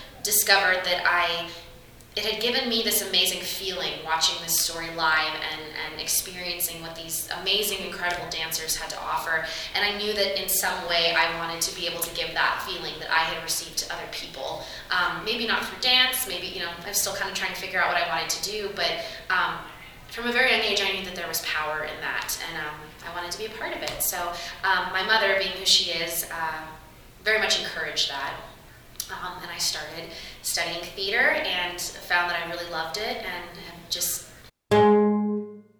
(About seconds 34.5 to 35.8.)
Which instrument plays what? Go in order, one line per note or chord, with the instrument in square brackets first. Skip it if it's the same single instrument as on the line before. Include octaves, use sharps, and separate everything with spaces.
[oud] G#3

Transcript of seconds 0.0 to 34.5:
discovered that I it had given me this amazing feeling watching this story live and, and experiencing what these amazing, incredible dancers had to offer. And I knew that in some way I wanted to be able to give that feeling that I had received to other people. Um, maybe not through dance, maybe, you know, I'm still kind of trying to figure out what I wanted to do, but um, from a very young age, I knew that there was power in that, and um, I wanted to be a part of it. So um, my mother, being who she is, uh, very much encouraged that. Um, and I started studying theater and found that I really loved it and have just